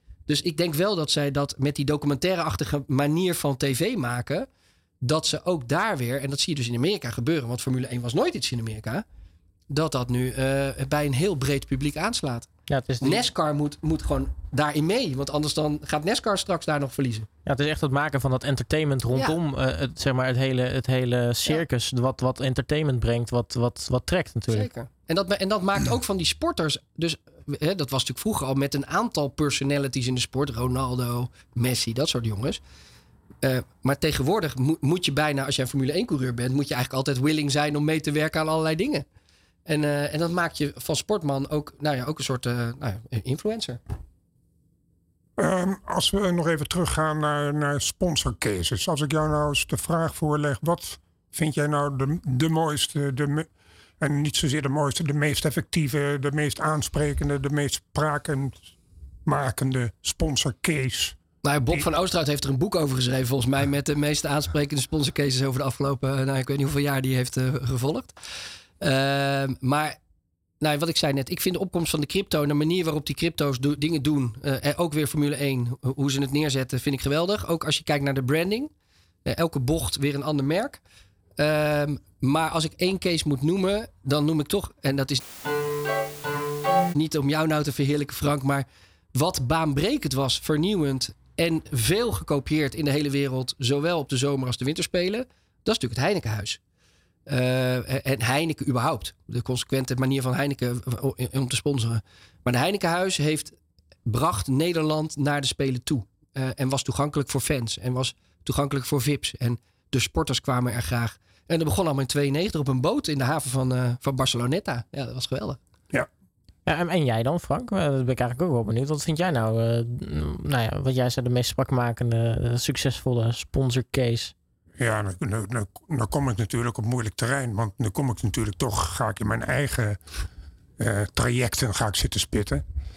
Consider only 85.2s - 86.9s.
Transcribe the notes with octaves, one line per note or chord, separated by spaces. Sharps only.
D3 D4
G4 C#5 E5
D3 D4
F3 G4 C#5 E5